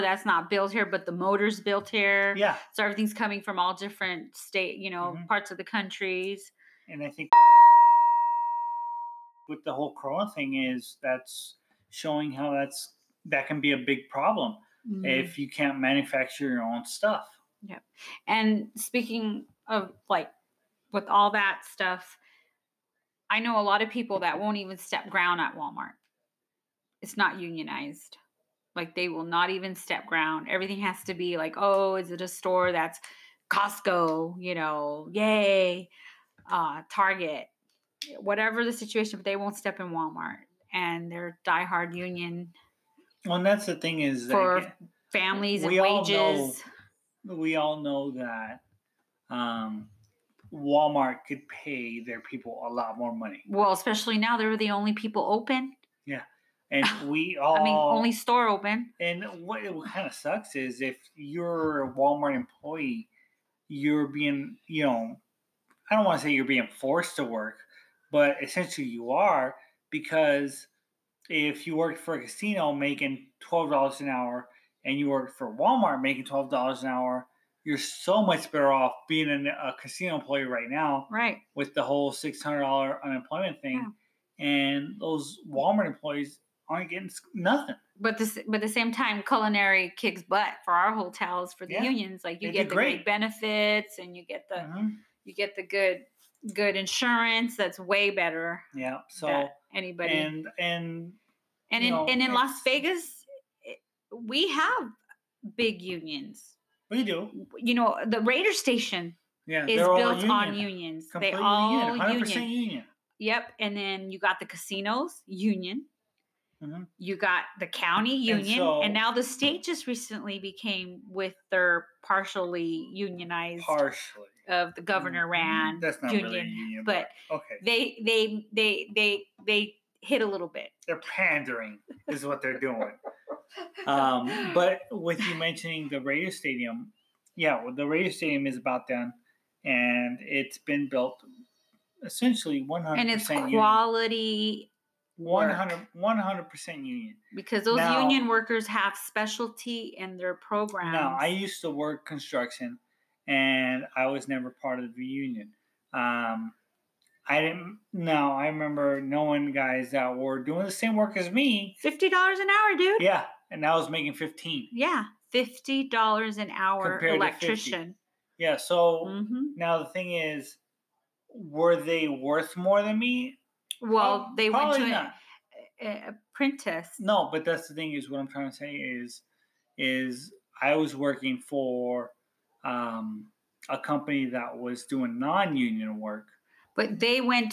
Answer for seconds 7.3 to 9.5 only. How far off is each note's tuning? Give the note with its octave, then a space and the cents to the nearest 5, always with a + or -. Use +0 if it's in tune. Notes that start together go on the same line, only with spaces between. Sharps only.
A#5 +30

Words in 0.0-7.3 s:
that's not built here, but the motor's built here. yeah, So everything's coming from all different state, you know, Mhm. parts of the countries. and I think